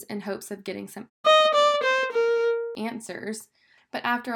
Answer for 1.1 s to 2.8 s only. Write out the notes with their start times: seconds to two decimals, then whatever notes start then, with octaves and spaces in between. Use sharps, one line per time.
1.26 D#5
1.55 D5
1.83 C5
2.12 A#4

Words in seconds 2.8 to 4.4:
answers. But after